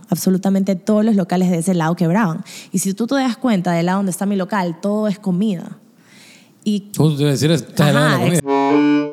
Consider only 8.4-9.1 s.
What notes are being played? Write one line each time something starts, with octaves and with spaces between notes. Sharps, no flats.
C#3
D3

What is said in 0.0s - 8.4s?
Absolutamente todos los locales de ese lado quebraban. Y si tú te das cuenta del lado donde está mi local, todo es comida. Y Justo te decir, estás del lado de la Ajá, comida.